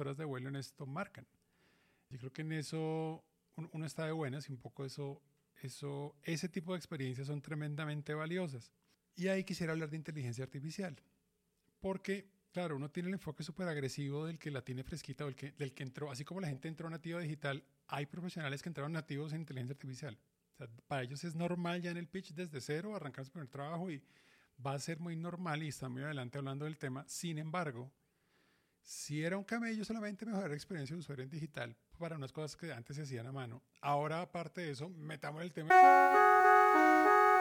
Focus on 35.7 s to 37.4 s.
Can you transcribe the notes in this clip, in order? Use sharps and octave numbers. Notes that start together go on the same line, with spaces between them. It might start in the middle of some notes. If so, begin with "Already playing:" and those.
Already playing: F#4 F#5
C#4
G#4
G#4
D#4
G#4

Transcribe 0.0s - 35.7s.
horas de vuelo en esto marcan. Yo creo que en eso uno está de buenas y un poco eso, eso, ese tipo de experiencias son tremendamente valiosas. Y ahí quisiera hablar de inteligencia artificial, porque, claro, uno tiene el enfoque súper agresivo del que la tiene fresquita, o el que, del que entró, así como la gente entró nativa digital, hay profesionales que entraron nativos en inteligencia artificial. para ellos es normal ya en el pitch desde cero arrancar su primer trabajo y va a ser muy normal y está muy adelante hablando del tema. Sin embargo, si era un camello solamente mejorar la experiencia de usuario en digital para unas cosas que antes se hacían a mano, ahora aparte de eso, metamos el tema